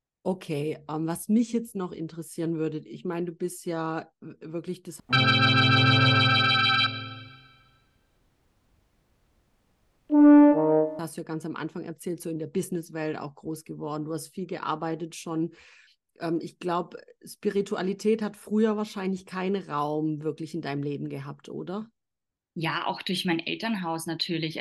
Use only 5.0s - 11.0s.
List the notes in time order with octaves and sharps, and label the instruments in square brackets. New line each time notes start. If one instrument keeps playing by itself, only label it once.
[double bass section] A2 C3 [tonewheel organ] G5 E6 G6
[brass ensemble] D4
D#3